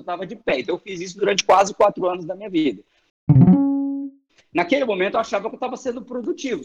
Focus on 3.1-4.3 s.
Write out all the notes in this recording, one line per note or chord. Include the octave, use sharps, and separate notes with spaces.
D3
C3
F3
F#3
C#4